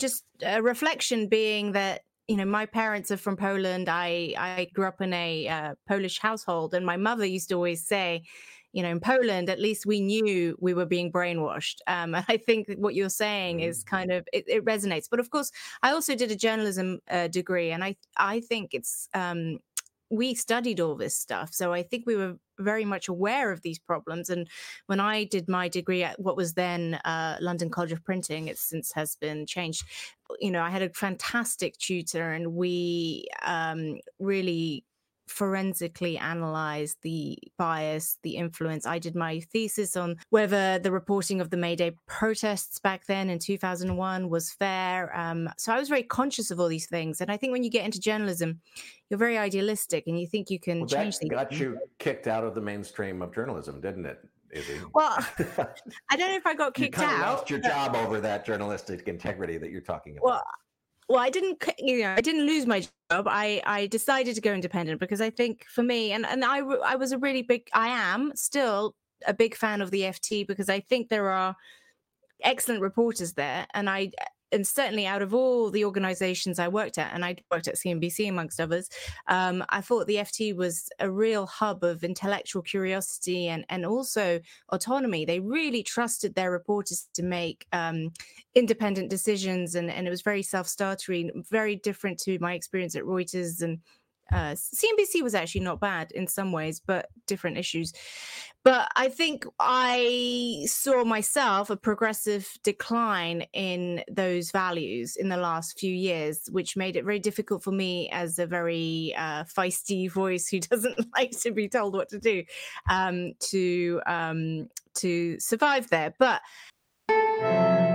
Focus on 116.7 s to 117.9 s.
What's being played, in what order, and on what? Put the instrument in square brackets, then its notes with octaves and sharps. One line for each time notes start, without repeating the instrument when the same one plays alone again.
[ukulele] A4
[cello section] C3 F3 F#3 [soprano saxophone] E5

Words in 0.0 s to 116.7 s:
just a reflection being that you know my parents are from poland i i grew up in a uh, polish household and my mother used to always say you know in poland at least we knew we were being brainwashed um, and i think what you're saying is mm. kind of it, it, resonates but of course i also did a journalism uh, degree and i i think it's um, we studied all this stuff so i think we were very much aware of these problems. And when I did my degree at what was then uh, London College of Printing, it since has been changed. You know, I had a fantastic tutor, and we um, really forensically analyze the bias, the influence. I did my thesis on whether the reporting of the May Day protests back then in 2001 was fair. Um, so I was very conscious of all these things. And I think when you get into journalism, you're very idealistic and you think you can well, change things. got you kicked out of the mainstream of journalism, didn't it? Izzy? Well, I don't know if I got kicked out. you out. Lost your job over that journalistic integrity that you're talking about. Well, well i didn't you know i didn't lose my job. I i decided to go independent because i think for me and and i i was a really big i am still a big fan of the ft because i think there are excellent reporters there and i and certainly out of all the organizations I worked at, and I worked at CNBC amongst others, um, I thought the FT was a real hub of intellectual curiosity and, and also autonomy. They really trusted their reporters to make um, independent decisions, and, and it was very self startery, very different to my experience at Reuters and Uh, CNBC was actually not bad in some ways, but different issues. But I think I saw myself a progressive decline in those values in the last few years, which made it very difficult for me as a very uh, feisty voice who doesn't like to be told what to do um, to um, to survive there. But